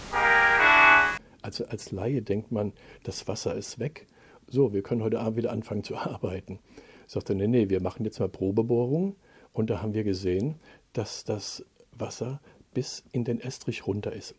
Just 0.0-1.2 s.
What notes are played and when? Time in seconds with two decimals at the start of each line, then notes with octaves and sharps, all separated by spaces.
0.13 G#3 A#3 G4 G#4 A#4
0.58 D4 E4 F#4 G#4 G#5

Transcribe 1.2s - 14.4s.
Also als Laie denkt man, das Wasser ist weg. So, wir können heute Abend wieder anfangen zu arbeiten. Sagte, nee, nee, wir machen jetzt mal Probebohrungen. Und da haben wir gesehen, dass das Wasser bis in den Estrich runter ist.